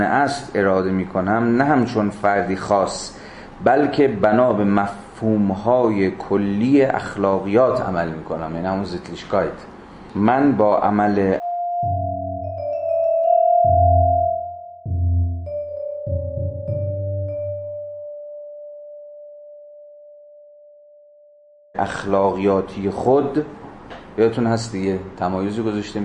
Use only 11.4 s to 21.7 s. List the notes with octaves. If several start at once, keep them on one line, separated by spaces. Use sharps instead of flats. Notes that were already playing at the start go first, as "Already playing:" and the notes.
Already playing: F5
F5
F#2 E5
D#5
D5
E5
D#5
E5
F5
F2
F2
D5
C#5
D5
F2 C#5
F#2
G2 D5
D5